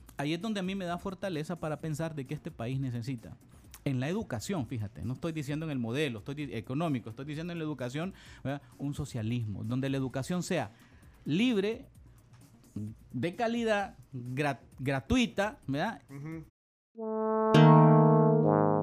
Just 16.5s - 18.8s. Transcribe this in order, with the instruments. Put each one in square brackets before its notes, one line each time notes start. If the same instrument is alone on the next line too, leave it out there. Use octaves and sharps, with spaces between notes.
[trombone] A3
[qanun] D#3 A#3
[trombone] G#2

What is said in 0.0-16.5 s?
ahí es donde a mí me da fortaleza para pensar de que este país necesita. En la educación, fíjate, no estoy diciendo en el modelo estoy económico, estoy diciendo en la educación ¿verdad? un socialismo, donde la educación sea libre, de calidad, gra- gratuita, ¿verdad?